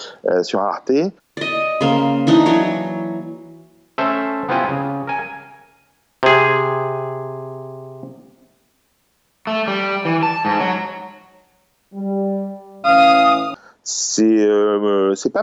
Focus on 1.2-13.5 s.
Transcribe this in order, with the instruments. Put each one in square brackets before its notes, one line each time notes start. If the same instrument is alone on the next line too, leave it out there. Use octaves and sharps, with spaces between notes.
[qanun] D5 D#5
C#3 A#3 C5
E3 D4 D#4
E3 F#3 C#5
[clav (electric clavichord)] A3 C#4 A4 C5 E5
B3 C4 E4 F4 G4 G#5
C#3
A#4 G#5
C3 G#4
[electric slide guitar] A3
G3
E3
A5
G#2
F#3
[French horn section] G3
[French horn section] A2 E3 C#4 [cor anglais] F5 [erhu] D#6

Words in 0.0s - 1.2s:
euh, sur Arte.